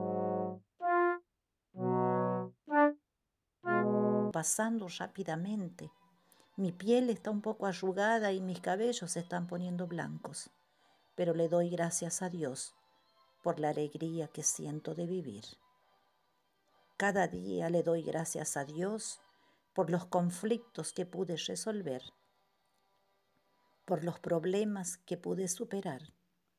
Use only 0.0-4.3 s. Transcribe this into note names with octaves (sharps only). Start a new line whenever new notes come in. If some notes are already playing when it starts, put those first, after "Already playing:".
Already playing: G#2 F#3
F4
B2 F#3
D4
B2 G#3 F4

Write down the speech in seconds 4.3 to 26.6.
pasando rápidamente. Mi piel está un poco arrugada y mis cabellos se están poniendo blancos, pero le doy gracias a Dios por la alegría que siento de vivir. Cada día le doy gracias a Dios por los conflictos que pude resolver por los problemas que pude superar,